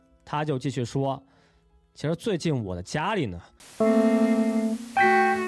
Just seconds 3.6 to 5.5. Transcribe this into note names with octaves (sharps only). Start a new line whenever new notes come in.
A3 A#3 C4
A3 F#4 G5 G6 B6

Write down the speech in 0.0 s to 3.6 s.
他就继续说，其实最近我的家里呢，